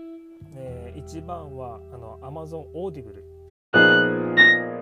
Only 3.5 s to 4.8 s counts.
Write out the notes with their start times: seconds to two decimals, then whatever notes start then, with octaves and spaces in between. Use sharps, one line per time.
3.74 A#2 F3 B3 D#4 G#4 F#6
4.37 A#6